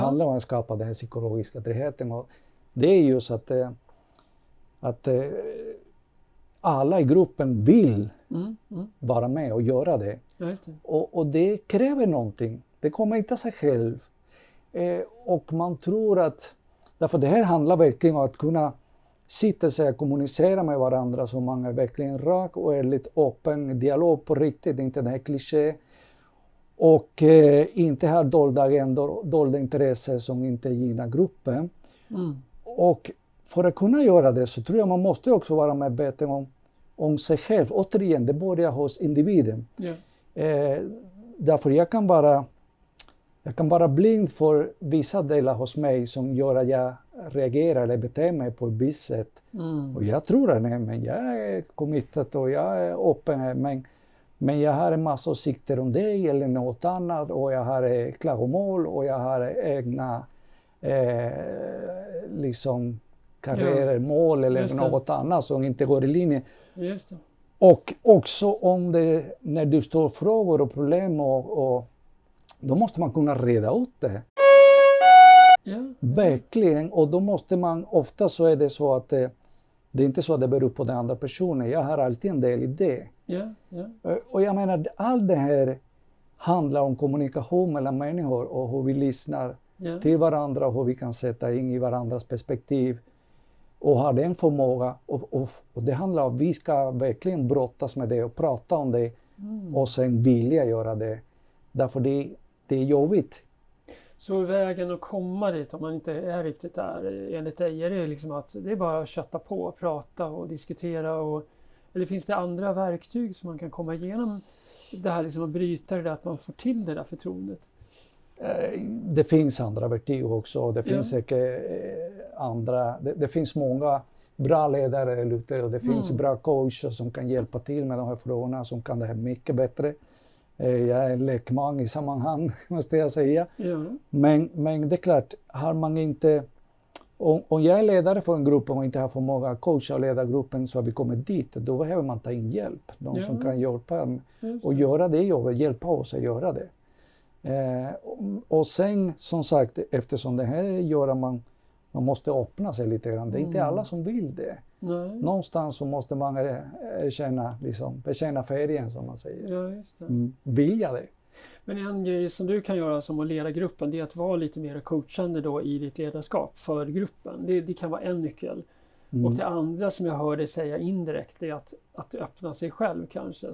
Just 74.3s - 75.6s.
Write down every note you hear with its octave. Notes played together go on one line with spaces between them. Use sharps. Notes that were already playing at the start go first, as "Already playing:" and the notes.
C#5
F#5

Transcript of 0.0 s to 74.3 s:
handlar om att skapa den här psykologiska tryggheten. Och det är just att, eh, att eh, alla i gruppen vill Mm, mm. vara med och göra det. Det. Och, och det kräver någonting. Det kommer inte sig själv. Eh, och man tror att, därför det här handlar verkligen om att kunna sitta sig och kommunicera med varandra så man är verkligen rak och ärligt öppen, dialog på riktigt, inte den här kliché. Och eh, inte ha dolda agendor, dolda intressen som inte gynnar gruppen. Mm. Och för att kunna göra det så tror jag man måste också vara medveten om, om sig själv. Återigen, det börjar hos individen. Ja. Eh, därför jag kan vara jag kan vara blind för vissa delar hos mig som gör att jag reagerar eller beter mig på ett visst sätt. Mm. Och jag tror att nej, men jag är committed och jag är öppen. Men, men jag har en massa åsikter om dig eller något annat och jag har eh, klagomål och jag har egna eh, liksom karriärer, mål eller något annat som inte går i linje. Och också om det, när du står frågor och problem och, och då måste man kunna reda ut det.